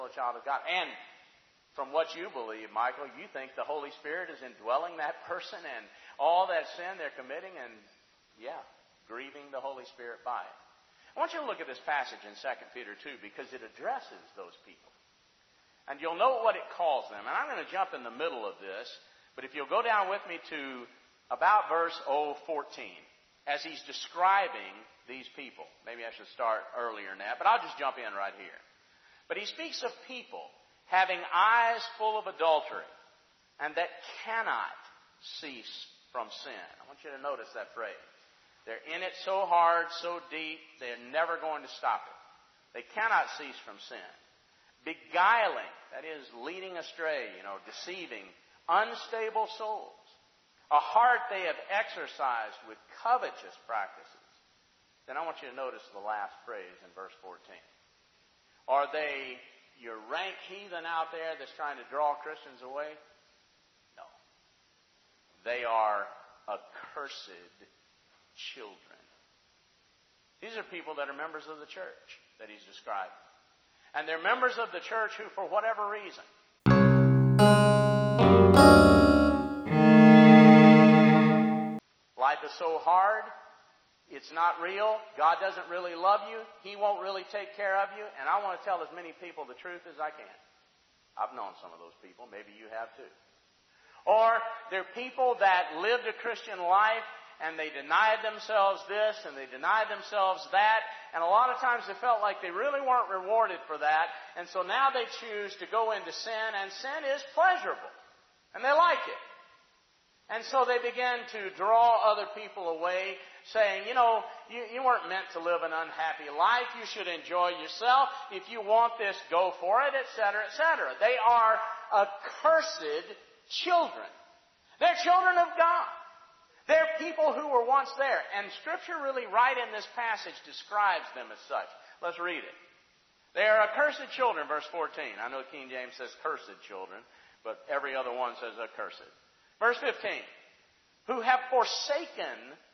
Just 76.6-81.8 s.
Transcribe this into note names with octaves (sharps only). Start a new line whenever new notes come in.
C2 C#5
G#3
F#2 G3 A#3
D2 C#4 D#5
D#3 A3